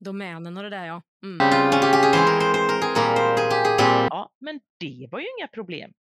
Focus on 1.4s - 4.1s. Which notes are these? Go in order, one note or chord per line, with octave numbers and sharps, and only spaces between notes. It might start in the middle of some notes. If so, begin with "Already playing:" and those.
Already playing: C#3 G3 C4 G4
F4
C#4
G4
G4
G#4
E3 G#3 C4 C5
A#4
C5
C5
A#4
G#4
A#2 G3 A#3 A#4
C5
G#4
G4
G#4
A#2 G3 C4 G4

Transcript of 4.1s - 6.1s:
Ja, men det var ju inga problem.